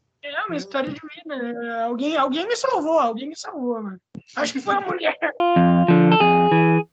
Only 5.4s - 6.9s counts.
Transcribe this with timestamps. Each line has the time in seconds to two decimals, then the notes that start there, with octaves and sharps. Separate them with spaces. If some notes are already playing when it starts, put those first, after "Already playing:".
Already playing: F4
5.56 F2
5.88 D3 F3
6.12 A4
6.20 F2 G#4
6.52 E3